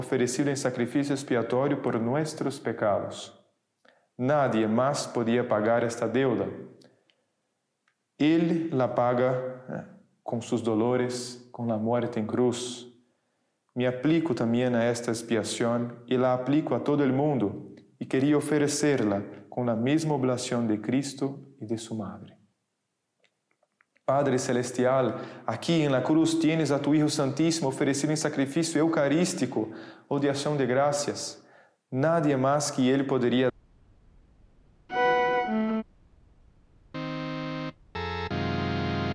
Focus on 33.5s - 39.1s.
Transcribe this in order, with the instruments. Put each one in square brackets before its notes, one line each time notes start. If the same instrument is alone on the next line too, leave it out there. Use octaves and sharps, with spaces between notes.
[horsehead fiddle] B4 F#5
A3
[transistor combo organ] D#3 C4
F2 G#4 A4 A#5 E6
F#2 C3 D#3 G#3 F4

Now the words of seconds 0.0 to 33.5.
ofrecido en sacrificio expiatorio por nuestros pecados. Nadie más podía pagar esta deuda. Él la paga eh, con sus dolores, con la muerte en cruz. Me aplico también a esta expiación y la aplico a todo el mundo y quería ofrecerla con la misma oblación de Cristo y de su Madre. Padre Celestial, aqui em la cruz tienes a tu Hijo Santíssimo oferecido em sacrifício eucarístico ou de ação de graças. Nadie mais que Ele poderia